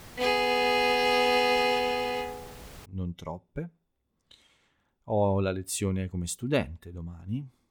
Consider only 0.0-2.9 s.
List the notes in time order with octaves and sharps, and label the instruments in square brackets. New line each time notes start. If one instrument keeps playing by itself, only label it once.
[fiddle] B3 G#4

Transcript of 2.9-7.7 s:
non troppe. Ho la lezione come studente domani.